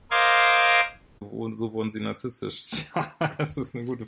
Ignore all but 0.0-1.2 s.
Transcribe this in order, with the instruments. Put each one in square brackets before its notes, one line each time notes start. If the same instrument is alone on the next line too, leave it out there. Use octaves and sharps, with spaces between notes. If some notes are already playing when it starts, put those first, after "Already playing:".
[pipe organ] A#4 C5 D#5 F5 D6 G#6